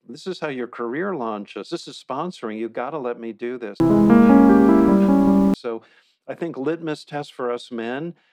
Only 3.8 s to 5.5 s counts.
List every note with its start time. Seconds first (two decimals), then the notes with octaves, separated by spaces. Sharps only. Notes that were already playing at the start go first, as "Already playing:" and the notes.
Already playing: C3 E3 E4 G4
3.90 G#3
4.10 A#3
4.29 C#4
4.49 G4
4.69 E4
4.88 G3
5.08 C#4
5.27 G3